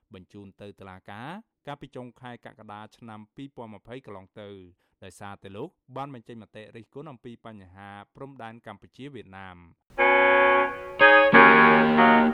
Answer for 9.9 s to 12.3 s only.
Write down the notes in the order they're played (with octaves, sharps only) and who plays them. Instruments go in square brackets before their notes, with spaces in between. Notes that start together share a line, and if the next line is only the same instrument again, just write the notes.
[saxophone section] B2 C#4
[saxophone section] D#4 G#4 [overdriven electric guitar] C#5
[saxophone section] F#2 C#4 [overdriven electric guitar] A#3 G4
[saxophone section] F#3 D#5 F5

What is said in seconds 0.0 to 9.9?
បញ្ជូនទៅតុលាការកាលពីចុងខែកក្កដាឆ្នាំ 2020កន្លងទៅ ដោយសារតែលោកបានបញ្ចេញមតិរិះគន់អំពីបញ្ហាព្រំដែនកម្ពុជាវៀតណាម